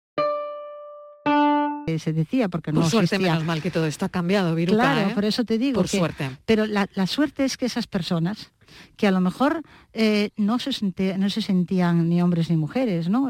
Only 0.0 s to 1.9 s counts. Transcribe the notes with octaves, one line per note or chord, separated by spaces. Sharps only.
D5
D4